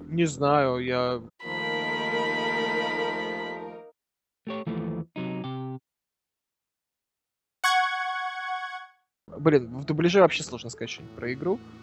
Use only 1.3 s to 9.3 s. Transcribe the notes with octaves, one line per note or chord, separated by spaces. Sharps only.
D#2 F3 A3 A#3 D#4 A#4 B5
A3 G4 C#5
D#2 E3 F3 A3
C3 F#3 D#4
C3 G4
F#5 C#6 G#6